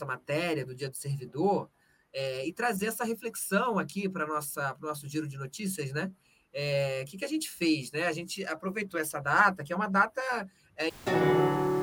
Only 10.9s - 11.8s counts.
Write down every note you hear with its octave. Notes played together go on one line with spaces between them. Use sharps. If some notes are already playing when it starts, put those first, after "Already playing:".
F#3 D4 F#4
E3
D3
E3
F#3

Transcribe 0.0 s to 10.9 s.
matéria do Dia do Servidor é, e trazer essa reflexão aqui para o nosso giro de notícias, né? É, que, que a gente fez? Né? A gente aproveitou essa data, que é uma data é,